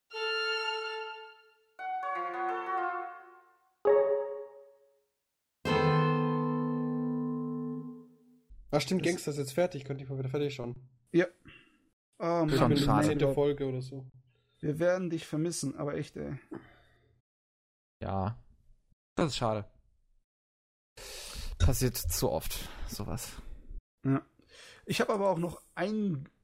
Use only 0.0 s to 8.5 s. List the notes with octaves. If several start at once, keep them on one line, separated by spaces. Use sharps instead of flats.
A4 F6
A4
F#5
C#5
F3
B3
A4
F#4
F4
G#4 C#5 A#5
D#3 B3 A4 C5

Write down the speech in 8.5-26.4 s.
Ah, stimmt, Das- Gangster ist jetzt fertig. Könnte ich mal wieder fertig schauen. Ja. Oh, Schon Ich bin in schade. Folge oder so. Wir werden dich vermissen, aber echt, ey. Ja. Das ist schade. Passiert zu oft, sowas. Ja. Ich habe aber auch noch einen